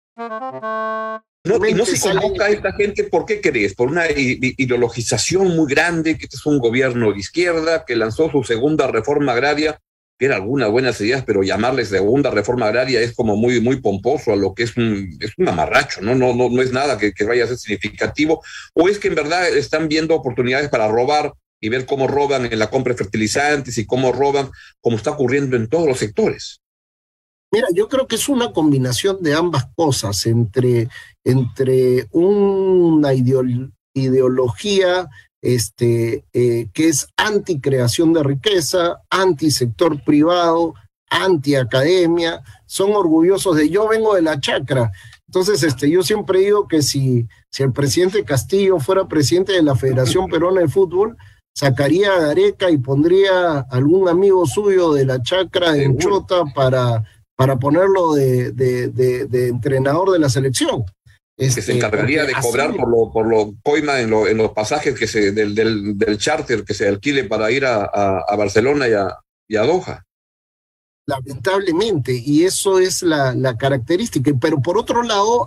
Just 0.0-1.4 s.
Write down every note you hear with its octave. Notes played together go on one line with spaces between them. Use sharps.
A#3
A3
C4
C3
A3